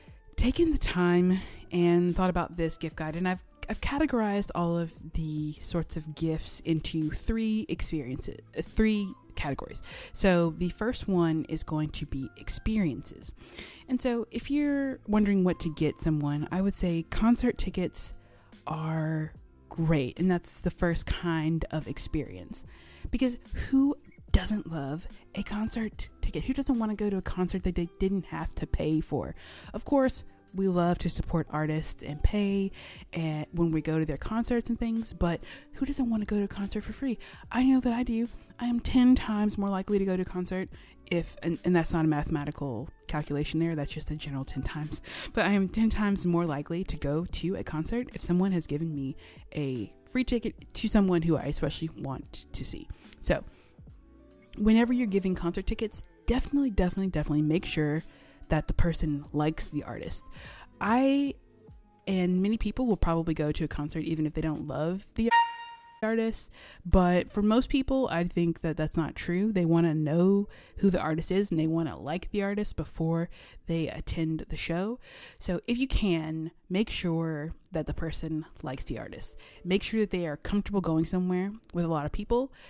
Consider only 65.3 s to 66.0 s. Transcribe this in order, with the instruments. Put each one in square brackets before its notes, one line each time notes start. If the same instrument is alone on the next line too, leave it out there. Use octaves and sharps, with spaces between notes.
[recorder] A#5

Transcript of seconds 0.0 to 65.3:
taken the time and thought about this gift guide and I've I've categorized all of the sorts of gifts into three experiences, uh, three categories. So the first one is going to be experiences. And so if you're wondering what to get someone, I would say concert tickets are great. And that's the first kind of experience. Because who doesn't love a concert ticket? Who doesn't want to go to a concert that they didn't have to pay for? Of course, we love to support artists and pay and when we go to their concerts and things, but who doesn't want to go to a concert for free? I know that I do. I am 10 times more likely to go to a concert if, and, and that's not a mathematical calculation there, that's just a general 10 times, but I am 10 times more likely to go to a concert if someone has given me a free ticket to someone who I especially want to see. So, whenever you're giving concert tickets, definitely, definitely, definitely make sure that the person likes the artist. I And many people will probably go to a concert even if they don't love the